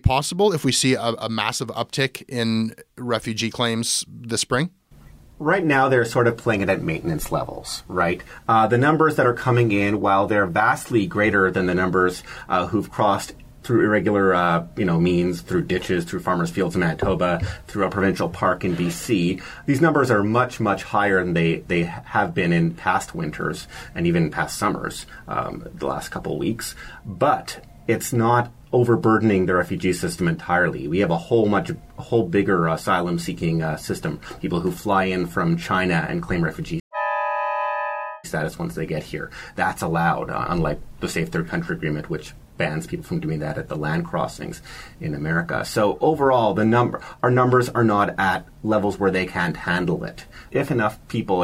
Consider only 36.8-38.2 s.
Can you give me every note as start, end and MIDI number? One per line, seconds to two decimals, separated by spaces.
36.94 38.16 74
36.94 38.16 75
36.94 38.16 80
36.94 38.16 81
36.94 38.16 83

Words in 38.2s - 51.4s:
status once they get here. That's allowed, uh, unlike the Safe Third Country Agreement, which bans people from doing that at the land crossings in America. So overall, the number, our numbers are not at levels where they can't handle it. If enough people,